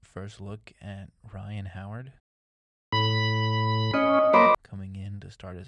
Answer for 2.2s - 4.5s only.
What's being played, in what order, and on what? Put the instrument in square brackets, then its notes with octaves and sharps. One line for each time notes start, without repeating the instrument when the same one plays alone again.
[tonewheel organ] A2 B5
[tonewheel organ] C#4 [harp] D#5
[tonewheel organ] F#3 A#3 [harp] C5 B5 D6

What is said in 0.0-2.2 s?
first look at Ryan Howard